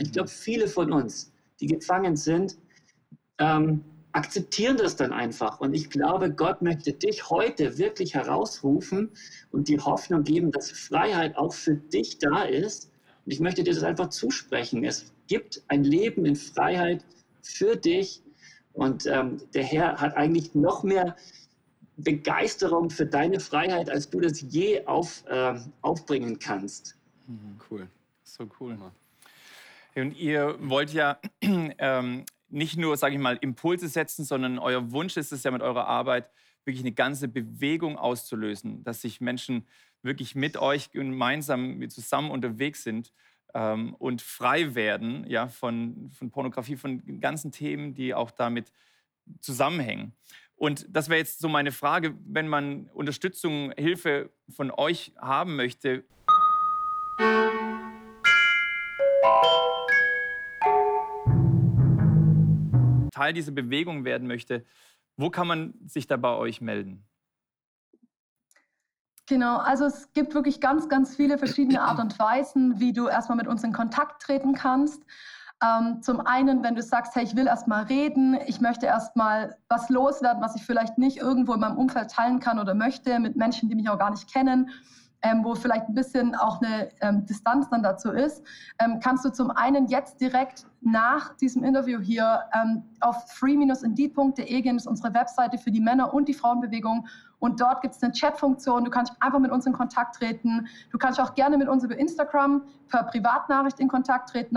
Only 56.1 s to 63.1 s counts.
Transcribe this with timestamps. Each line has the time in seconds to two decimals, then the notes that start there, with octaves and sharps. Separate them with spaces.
56.28 D#6
57.19 A3 F#4
58.24 F6 G#6 C7 D7 F#7
58.99 C#5
59.23 E5 G5 B5 C6
59.42 B4 G7
59.88 G#6 C#7
60.62 G#4 F#5 A5
61.27 A2 C3 E3 F3
61.76 G#2 C3 E3
61.97 G#2 D#3 E3
62.73 D2 B2 D4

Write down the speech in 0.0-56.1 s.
Ich glaube, viele von uns, die gefangen sind, ähm, akzeptieren das dann einfach. Und ich glaube, Gott möchte dich heute wirklich herausrufen und die Hoffnung geben, dass Freiheit auch für dich da ist. Und ich möchte dir das einfach zusprechen. Es gibt ein Leben in Freiheit für dich. Und ähm, der Herr hat eigentlich noch mehr Begeisterung für deine Freiheit, als du das je auf, ähm, aufbringen kannst. Cool. So cool. Und ihr wollt ja ähm, nicht nur, sage ich mal, Impulse setzen, sondern euer Wunsch ist es ja mit eurer Arbeit, wirklich eine ganze Bewegung auszulösen, dass sich Menschen wirklich mit euch gemeinsam zusammen unterwegs sind ähm, und frei werden ja, von, von Pornografie, von ganzen Themen, die auch damit zusammenhängen. Und das wäre jetzt so meine Frage, wenn man Unterstützung, Hilfe von euch haben möchte,